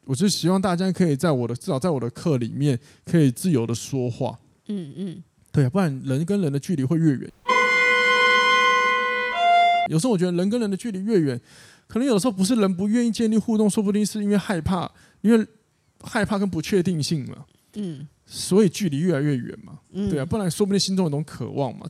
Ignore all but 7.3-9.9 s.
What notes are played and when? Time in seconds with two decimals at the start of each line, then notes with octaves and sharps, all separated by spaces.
7.47 B4 C6
9.34 F5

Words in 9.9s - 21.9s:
有时候我觉得人跟人的距离越远，可能有的时候不是人不愿意建立互动，说不定是因为害怕，因为害怕跟不确定性嘛，嗯，所以距离越来越远嘛，对啊，不然说不定心中有种渴望嘛。